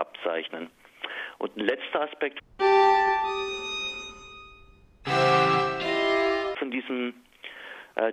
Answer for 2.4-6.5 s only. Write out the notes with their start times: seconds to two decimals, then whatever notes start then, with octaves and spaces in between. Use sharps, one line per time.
2.59 G4 A5
3.25 D#6
5.07 C#3 E3 G4 C5 E5 F#5 E6
5.82 E4 F4 G4 D#5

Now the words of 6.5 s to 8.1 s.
von diesem äh,